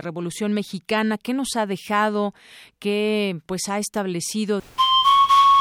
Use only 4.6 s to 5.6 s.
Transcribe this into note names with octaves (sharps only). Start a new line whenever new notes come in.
C6
C#6
C#6